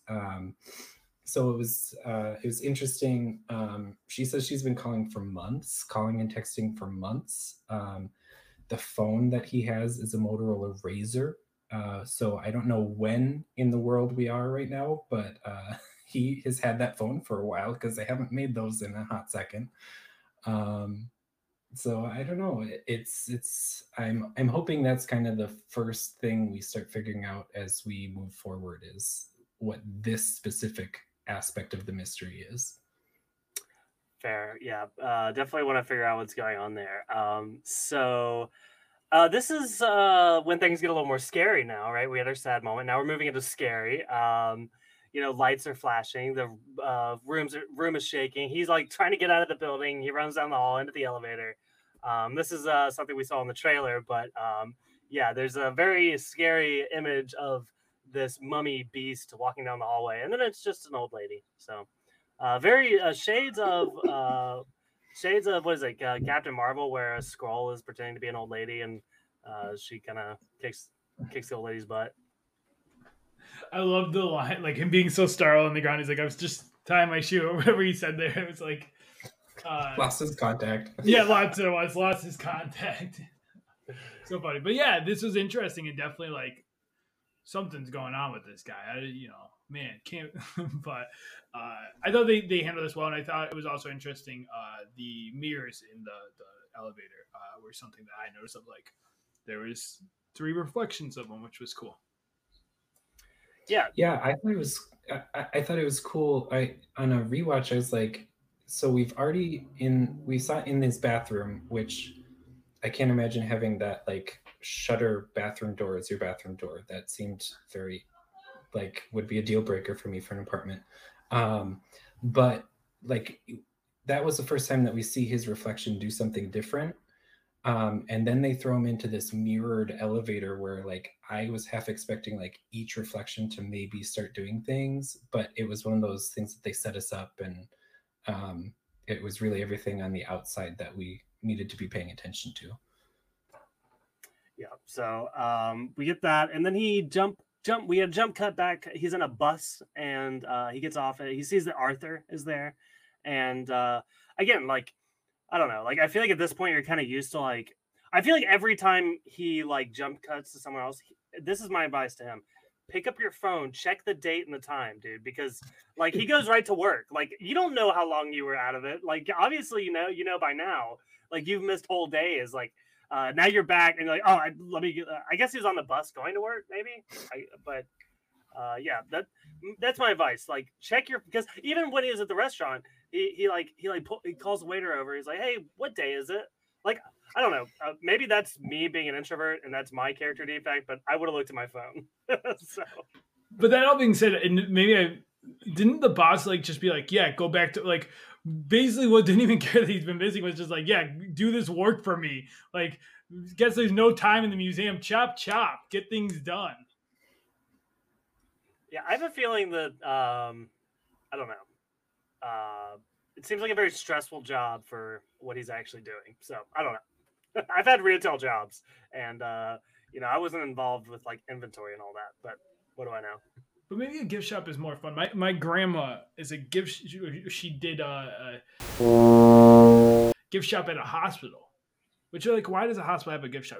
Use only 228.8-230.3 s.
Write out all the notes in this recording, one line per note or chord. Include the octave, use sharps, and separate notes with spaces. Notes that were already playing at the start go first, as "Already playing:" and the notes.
A#2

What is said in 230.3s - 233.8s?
gift shop at a hospital, which are like, why does a hospital have a gift shop?